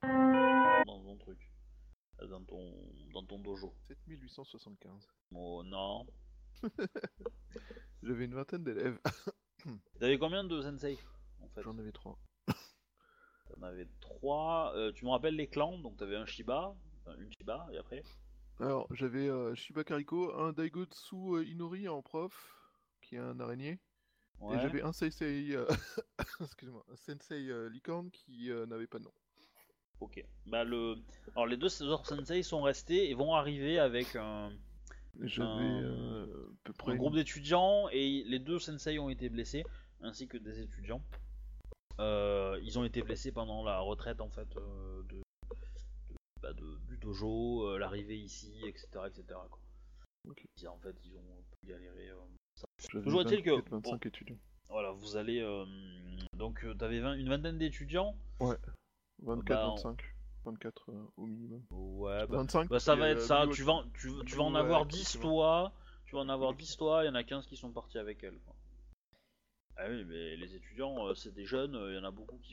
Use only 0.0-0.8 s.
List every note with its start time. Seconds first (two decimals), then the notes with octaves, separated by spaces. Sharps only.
0.03 C4
0.34 B4
0.65 D#4